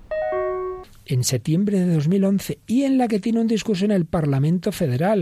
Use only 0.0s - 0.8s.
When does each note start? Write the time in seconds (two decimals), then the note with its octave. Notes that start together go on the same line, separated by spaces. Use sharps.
0.11 D#5
0.22 F#5
0.32 F#4